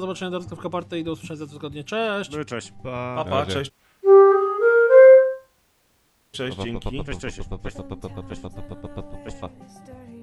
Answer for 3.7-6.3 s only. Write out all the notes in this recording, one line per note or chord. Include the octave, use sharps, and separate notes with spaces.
G4
G#4
A#4
C5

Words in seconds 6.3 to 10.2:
cześć, dzięki. Cześć,